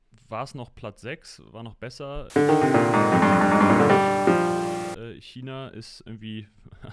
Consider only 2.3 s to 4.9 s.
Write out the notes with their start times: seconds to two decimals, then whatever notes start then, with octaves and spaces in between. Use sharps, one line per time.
2.36 D3
2.49 D#3
2.61 C3
2.74 A#2
2.93 G#2
3.12 F2
3.22 G2
3.32 F2
3.41 G2
3.51 G#2
3.61 G2
3.70 A#2
3.80 D3
3.90 G3
4.27 F3